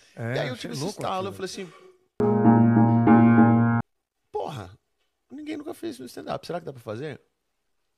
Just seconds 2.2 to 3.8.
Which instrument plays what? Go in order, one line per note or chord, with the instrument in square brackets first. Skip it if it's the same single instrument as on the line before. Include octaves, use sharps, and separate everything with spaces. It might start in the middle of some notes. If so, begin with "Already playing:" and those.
Already playing: [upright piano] A#2 G#3
A#2
A#2
A#2
A#2